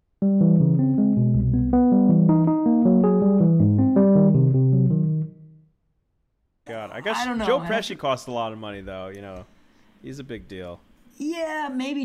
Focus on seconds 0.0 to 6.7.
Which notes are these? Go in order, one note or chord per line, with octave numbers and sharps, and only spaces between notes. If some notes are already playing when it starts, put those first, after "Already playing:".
G3
E3
C#3
C4
G#3
B2
C2
B3
B3
G3
E3
D#4
D#4
A#3
F#3
G#4
G3
E3
G#2
C4
G3
D#3
C3
C3
F#3
D#3